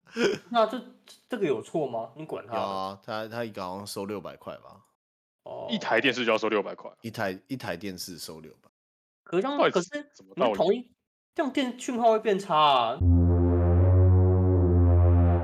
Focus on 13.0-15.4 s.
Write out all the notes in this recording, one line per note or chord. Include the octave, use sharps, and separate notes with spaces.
F2
F#2
F2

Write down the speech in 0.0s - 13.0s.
那这这个有错吗？你管他啊？他他一个好像收六百块吧？哦，一台电视就要收六百块，一台一台电视收六百。可是，可是你同一这样电讯号会变差啊？